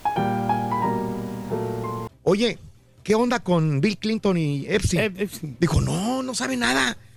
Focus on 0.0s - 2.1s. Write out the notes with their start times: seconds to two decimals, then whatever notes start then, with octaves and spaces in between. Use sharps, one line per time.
0.05 G#5
0.16 A#2 G3 A#3 G5
0.49 G#5
0.71 B5
0.82 B2 G3 A#3 A#5
1.50 A#2 F#3 A3
1.84 C6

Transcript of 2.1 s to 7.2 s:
oye, ¿qué onda con Bill Clinton y Epstein? Dijo, no, no sabe nada.